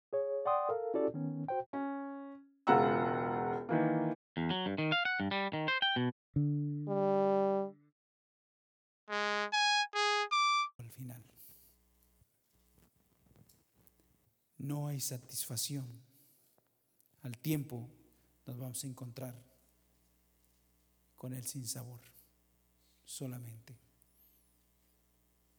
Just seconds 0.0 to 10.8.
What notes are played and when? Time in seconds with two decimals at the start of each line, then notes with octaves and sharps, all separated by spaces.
0.13 G#4 C#5
0.45 D5 F#5 G5 C6 D#6
0.69 A4 A#4 F5
0.94 C#4 E4 F#4 G4 A4 D5
1.14 D#3 B3 C#4
1.48 F#4 C5 G5
1.73 C#4
2.67 E1 C#2 F4 F#5 A#5 E6
3.69 D#3 E3 A#3
4.37 E2
4.50 F#3
4.66 G2
4.78 D#3
4.92 F5
5.05 F#5
5.20 G2
5.31 G3
5.53 D#3
5.68 C5
5.82 G5
5.96 B2
6.36 D3
6.88 G3
9.10 G#3
9.53 G#5
9.94 G#4
10.32 D6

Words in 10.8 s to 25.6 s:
al final. No hay satisfacción. Al tiempo nos vamos a encontrar con el sin sabor, solamente.